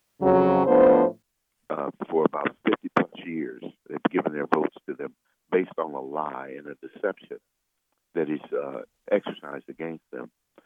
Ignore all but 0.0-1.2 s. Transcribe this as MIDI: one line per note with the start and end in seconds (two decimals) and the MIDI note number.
0.21 0.65 41
0.21 0.65 49
0.21 0.65 54
0.66 1.04 45
0.66 1.04 53
0.66 1.04 59
0.66 1.04 62
0.66 1.04 72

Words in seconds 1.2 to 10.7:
uh, for about 50 plus years. They've given their votes to them based on a lie and a deception that is uh, exercised against them.